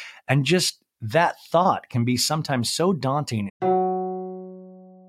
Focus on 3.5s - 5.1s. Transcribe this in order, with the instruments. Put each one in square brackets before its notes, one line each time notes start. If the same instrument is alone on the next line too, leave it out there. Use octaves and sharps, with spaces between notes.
[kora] F#3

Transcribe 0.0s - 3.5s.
and just that thought can be sometimes so daunting